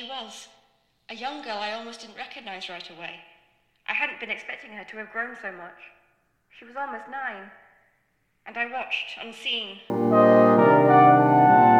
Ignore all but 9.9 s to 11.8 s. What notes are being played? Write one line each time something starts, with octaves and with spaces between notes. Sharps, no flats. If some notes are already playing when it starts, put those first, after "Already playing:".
Already playing: A#2 G3 D4
C5 D#5
C3 D#3 G3 D4 A#4 D5
D5 F#5
F#5 A5
A#2 G3 C4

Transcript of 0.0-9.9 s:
was. A young girl I almost didn't recognize right away. I hadn't been expecting her to have grown so much. She was almost nine. And I watched, unseen,